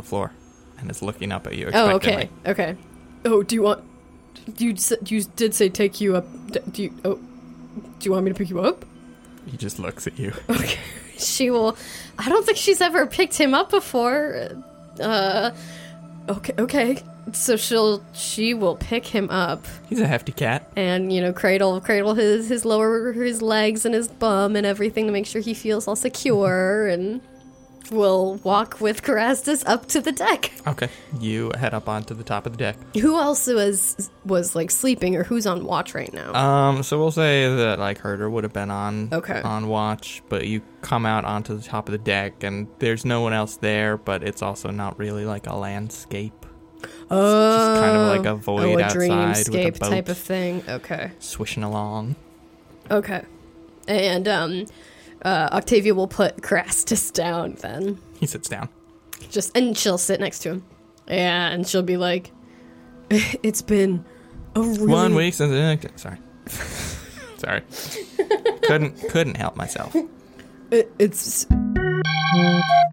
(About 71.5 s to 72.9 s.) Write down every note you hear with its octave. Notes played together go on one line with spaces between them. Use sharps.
G#3 B3
D#3 F#4
G5 C#6
F3
F5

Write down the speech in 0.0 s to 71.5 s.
the floor and is looking up at you. Oh, okay, okay. Oh, do you want? You you did say take you up. Do you? Oh, do you want me to pick you up? He just looks at you. Okay. She will. I don't think she's ever picked him up before. Uh, Okay. Okay. So she'll she will pick him up He's a hefty cat. and you know cradle cradle his his lower his legs and his bum and everything to make sure he feels all secure and we'll walk with Carastus up to the deck. Okay, you head up onto the top of the deck. Who else was was like sleeping or who's on watch right now? Um, so we'll say that like Herder would have been on Okay. on watch, but you come out onto the top of the deck and there's no one else there, but it's also not really like a landscape. Oh, just kind of like a void oh, a outside with a dreamscape boat. type of thing. Okay. Swishing along. Okay. And um uh Octavia will put Crastus down then. He sits down. Just and she'll sit next to him. Yeah, and she'll be like It's been a really One week since the sorry. sorry. couldn't couldn't help myself. It, it's